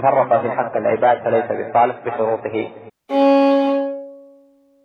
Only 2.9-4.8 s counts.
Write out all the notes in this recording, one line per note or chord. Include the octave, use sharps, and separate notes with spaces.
C#4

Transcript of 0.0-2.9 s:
فرط في حق العباد فليس بصالح بشروطه